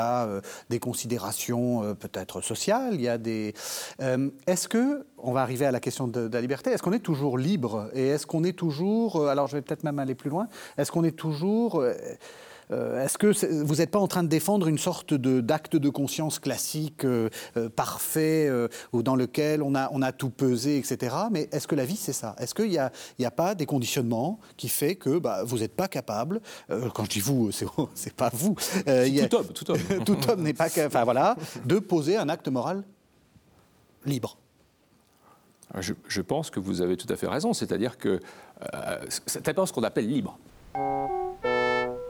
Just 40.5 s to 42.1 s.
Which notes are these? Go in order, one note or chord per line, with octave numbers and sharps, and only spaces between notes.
C#3 G5
F#4
B2 A4 B4